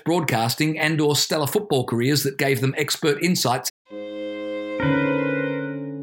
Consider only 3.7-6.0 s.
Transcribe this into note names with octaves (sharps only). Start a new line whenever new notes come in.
G#2 C5
D3 C#4 A#4 B4